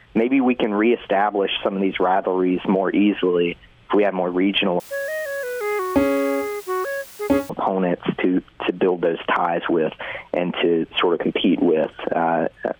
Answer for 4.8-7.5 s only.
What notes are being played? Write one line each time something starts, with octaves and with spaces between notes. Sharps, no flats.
C#5
D#5
C#5
B4
G#4
F#4
C#4 G#4
F#4
C#5
G#4
C#4 G#4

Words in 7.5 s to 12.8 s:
opponents to to build those ties with and to sort of compete with. Uh,